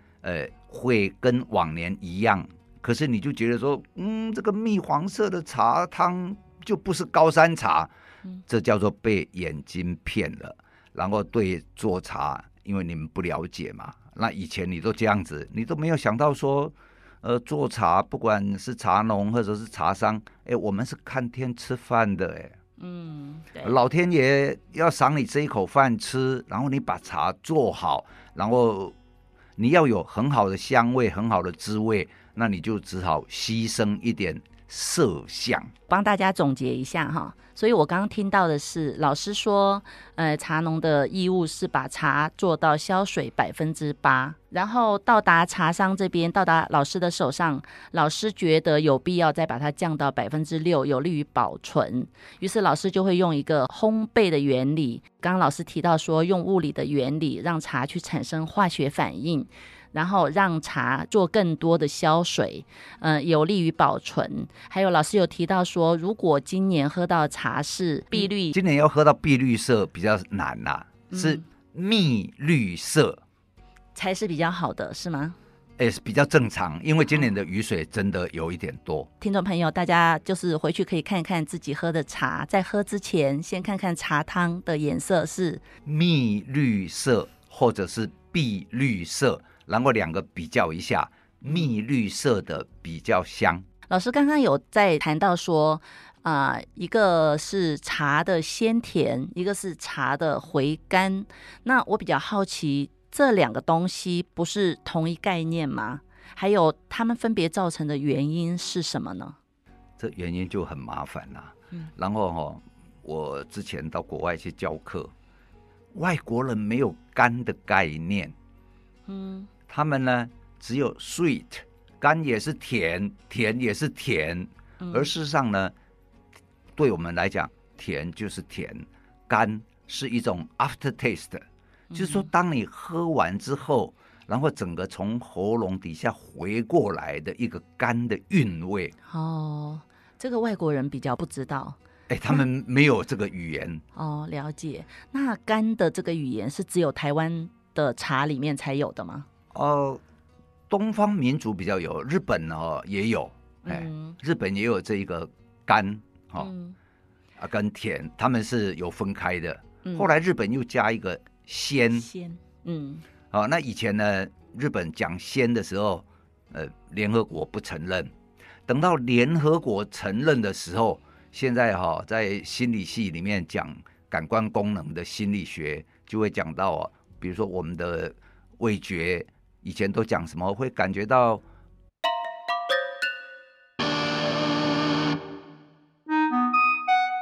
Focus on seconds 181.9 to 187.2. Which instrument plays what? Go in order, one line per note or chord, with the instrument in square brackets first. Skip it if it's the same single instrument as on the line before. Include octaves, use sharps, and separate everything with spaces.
[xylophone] E5 F5 A#5 C6 F#7
E5
F5 B5 D6
C5 C#5 D#6 G6 A6 A#6
F#6 A6 E7 F7
[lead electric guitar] D#2 D4
[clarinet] D#4
B3
D#6
F#5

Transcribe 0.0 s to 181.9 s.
呃，会跟往年一样。可是你就觉得说，嗯，这个蜜黄色的茶汤就不是高山茶，嗯、这叫做被眼睛骗了。然后对做茶，因为你们不了解嘛。那以前你都这样子，你都没有想到说，呃，做茶不管是茶农或者是茶商，哎，我们是看天吃饭的，哎，嗯，对，老天爷要赏你这一口饭吃，然后你把茶做好，然后你要有很好的香味、很好的滋味，那你就只好牺牲一点。色相，帮大家总结一下哈。所以我刚刚听到的是，老师说，呃，茶农的义务是把茶做到消水百分之八，然后到达茶商这边，到达老师的手上，老师觉得有必要再把它降到百分之六，有利于保存。于是老师就会用一个烘焙的原理，刚刚老师提到说，用物理的原理让茶去产生化学反应。然后让茶做更多的消水，嗯、呃，有利于保存。还有老师有提到说，如果今年喝到茶是碧绿，今年要喝到碧绿色比较难呐、啊，是蜜绿色、嗯、才是比较好的，是吗？哎，是比较正常，因为今年的雨水真的有一点多。听众朋友，大家就是回去可以看一看自己喝的茶，在喝之前先看看茶汤的颜色是蜜绿色或者是碧绿色。然后两个比较一下，蜜绿色的比较香。老师刚刚有在谈到说，啊、呃，一个是茶的鲜甜，一个是茶的回甘。那我比较好奇，这两个东西不是同一概念吗？还有它们分别造成的原因是什么呢？这原因就很麻烦了。嗯，然后哈、哦，我之前到国外去教课，外国人没有干的概念。嗯。他们呢，只有 sweet，甘也是甜，甜也是甜。而事实上呢，对我们来讲，甜就是甜，甘是一种 aftertaste，就是说，当你喝完之后，然后整个从喉咙底下回过来的一个甘的韵味。哦，这个外国人比较不知道。哎，他们没有这个语言。哦，了解。那干的这个语言是只有台湾的茶里面才有的吗？哦，东方民族比较有，日本呢也有，哎，嗯、日本也有这一个甘哈，嗯、啊跟甜，他们是有分开的。嗯、后来日本又加一个鲜，鲜，嗯，好、哦，那以前呢，日本讲鲜的时候，呃，联合国不承认，等到联合国承认的时候，现在哈、哦，在心理系里面讲感官功能的心理学，就会讲到啊，比如说我们的味觉。以前都讲什么会感觉到